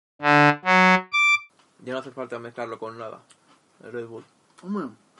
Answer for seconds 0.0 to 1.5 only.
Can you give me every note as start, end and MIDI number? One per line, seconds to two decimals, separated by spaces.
0.22 0.49 50
0.65 0.95 54
1.13 1.34 86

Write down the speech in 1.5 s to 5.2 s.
Ya no hace falta mezclarlo con nada. El Red Bull. Hombre,